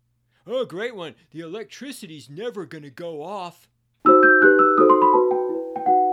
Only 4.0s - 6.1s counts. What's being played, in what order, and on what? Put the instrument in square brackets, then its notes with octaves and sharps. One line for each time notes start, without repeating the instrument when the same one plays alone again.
[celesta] D#4 F#4 C5 E6
G6
D#4 G4 B4 F#6
E6
D#4 F#4 A4 C5 D#6
C6
B5
F#4 B4 A5
G5
E4
B4
G5
D#4 F#4 B4 F#5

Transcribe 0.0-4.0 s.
Oh, Great One, the electricity's never gonna go off.